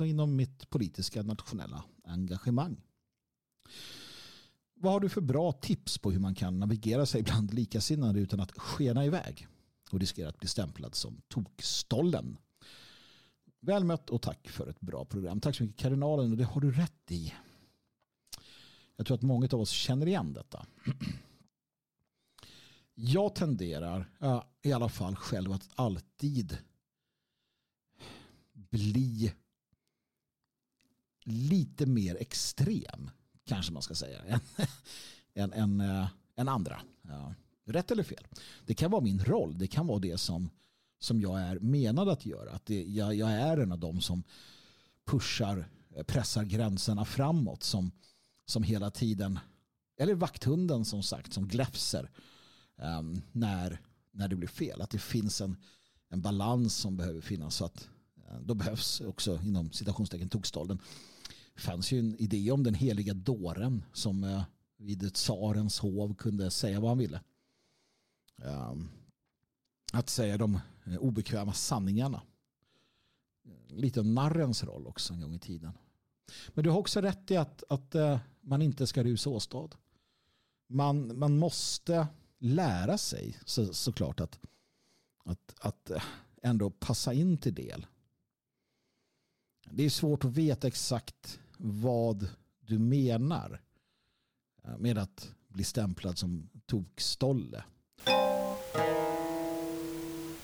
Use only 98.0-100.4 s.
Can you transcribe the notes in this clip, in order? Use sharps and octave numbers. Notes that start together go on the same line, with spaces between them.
G3 C4 C5 G#5
D#3 E3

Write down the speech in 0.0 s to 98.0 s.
inom mitt politiska nationella engagemang. Vad har du för bra tips på hur man kan navigera sig bland likasinnade utan att skena iväg och riskera att bli stämplad som tokstollen? Väl mött och tack för ett bra program. Tack så mycket kardinalen och det har du rätt i. Jag tror att många av oss känner igen detta. Jag tenderar i alla fall själv att alltid bli lite mer extrem kanske man ska säga än, än, än, äh, än andra. Ja. Rätt eller fel. Det kan vara min roll. Det kan vara det som, som jag är menad att göra. Att det, jag, jag är en av dem som pushar, eh, pressar gränserna framåt. Som, som hela tiden, eller vakthunden som sagt, som gläfser Ehm, när, när det blir fel. Att det finns en, en balans som behöver finnas. Så att, eh, då behövs också inom citationstecken tokstolden. Det fanns ju en idé om den heliga dåren som eh, vid tsarens hov kunde säga vad han ville. Ehm, att säga de eh, obekväma sanningarna. Lite narrens roll också en gång i tiden. Men du har också rätt i att, att man inte ska rusa åstad. Man, man måste lära sig så, såklart att, att, att eh, ändå passa in till del. Det är svårt att veta exakt vad du menar eh, med att bli stämplad som tokstolle.